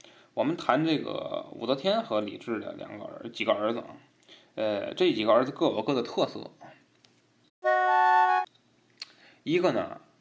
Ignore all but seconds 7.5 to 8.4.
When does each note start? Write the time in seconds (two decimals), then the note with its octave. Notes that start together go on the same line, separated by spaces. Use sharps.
7.64 F#4 D#5
7.87 A5
8.27 G#5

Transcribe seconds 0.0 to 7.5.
我们谈这个武则天和李治的两个儿几个儿子啊，呃，这几个儿子各有各的特色。